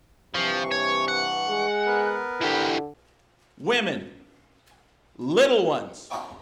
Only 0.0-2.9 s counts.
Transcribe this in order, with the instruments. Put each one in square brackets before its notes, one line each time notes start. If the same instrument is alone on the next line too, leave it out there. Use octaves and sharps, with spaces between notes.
[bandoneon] G2 E3 C#6 [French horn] C3 [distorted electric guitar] F3
[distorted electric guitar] C#5
F#5
[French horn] G#3
[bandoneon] B3 A#4 B4
[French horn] D3 [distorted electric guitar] E3 G4